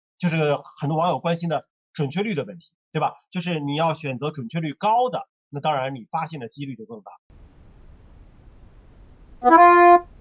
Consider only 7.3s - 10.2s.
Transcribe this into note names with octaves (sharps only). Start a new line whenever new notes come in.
B3
E4
F4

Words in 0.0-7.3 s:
就是很多网友关心的。准确率的问题，对吧？就是你要选择准确率高的，那当然你发现的几率就更大。